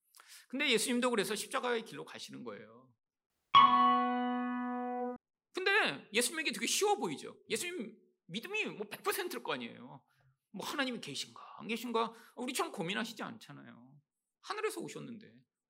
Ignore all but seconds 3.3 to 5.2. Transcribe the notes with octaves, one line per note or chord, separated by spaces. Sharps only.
B3 B5 C#6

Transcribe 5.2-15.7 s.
근데 예수님에게 되게 쉬워 보이죠. 예수님 믿음이 뭐 100%일 거 아니에요. 뭐 하나님이 계신가 안 계신가 우리처럼 고민하시지 않잖아요. 하늘에서 오셨는데.